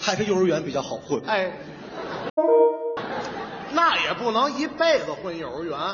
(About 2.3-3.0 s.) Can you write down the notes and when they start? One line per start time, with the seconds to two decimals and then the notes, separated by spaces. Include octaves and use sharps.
2.37 D#4
2.42 E4
2.48 A#4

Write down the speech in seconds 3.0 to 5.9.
那也不能一辈子混幼儿园。